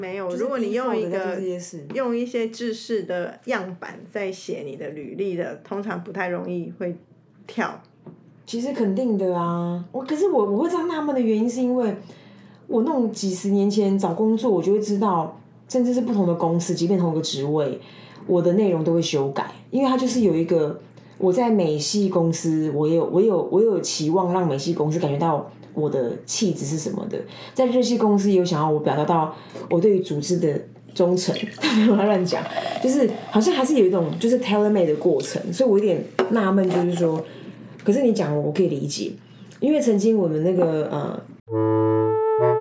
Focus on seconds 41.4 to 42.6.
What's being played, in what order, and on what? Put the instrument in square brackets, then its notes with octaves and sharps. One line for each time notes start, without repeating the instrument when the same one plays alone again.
[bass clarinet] A2 [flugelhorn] A4
[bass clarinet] B2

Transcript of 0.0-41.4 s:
没有，如果你用一个用一些知识的样板在写你的履历的，通常不太容易会跳。其实肯定的啊，我可是我我会这样纳闷的原因是因为，我那种几十年前找工作，我就会知道，甚至是不同的公司，即便同一个职位，我的内容都会修改，因为它就是有一个我在美系公司，我有我有我有期望让美系公司感觉到我的气质是什么的，在日系公司有想要我表达到我对于组织的忠诚，没有乱讲，就是好像还是有一种就是 tailor made 的过程，所以我有点纳闷，就是说。可是你讲我可以理解，因为曾经我们那个呃，